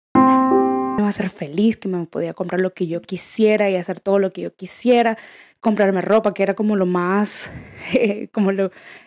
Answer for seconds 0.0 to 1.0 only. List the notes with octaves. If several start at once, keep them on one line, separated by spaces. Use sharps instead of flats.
C4
G4